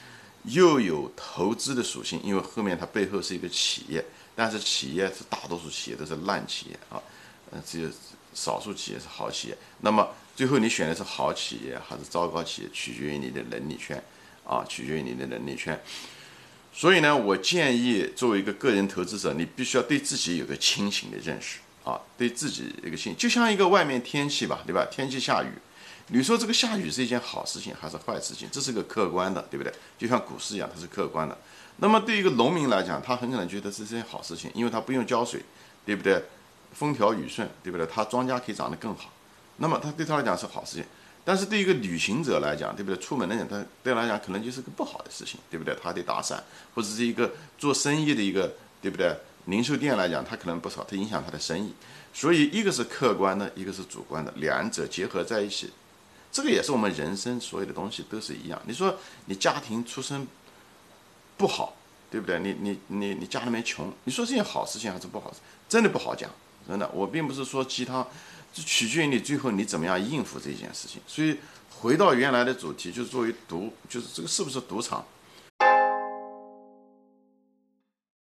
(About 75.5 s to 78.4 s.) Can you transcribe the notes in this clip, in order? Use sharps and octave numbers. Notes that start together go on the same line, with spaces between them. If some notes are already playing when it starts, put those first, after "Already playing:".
G#3 C4 A5 C6